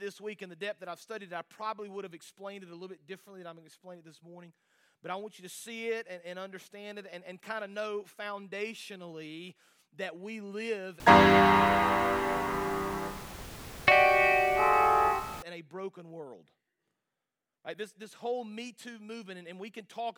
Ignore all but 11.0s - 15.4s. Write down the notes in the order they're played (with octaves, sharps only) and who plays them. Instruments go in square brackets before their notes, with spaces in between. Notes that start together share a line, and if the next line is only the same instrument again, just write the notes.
[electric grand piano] E2 G2 G3 F5 A#5 G#6
[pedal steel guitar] F#4 G4 [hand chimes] D5 D#5 F#5
[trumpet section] F4 G#4 A4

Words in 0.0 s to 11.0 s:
this week in the depth that I've studied it, I probably would have explained it a little bit differently than I'm going to explain it this morning. But I want you to see it and, and understand it and, and kind of know foundationally that we live